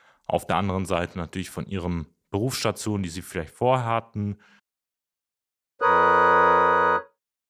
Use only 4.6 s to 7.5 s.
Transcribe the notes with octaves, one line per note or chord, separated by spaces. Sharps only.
F2 A#4 B4 C#5 D#6 F#6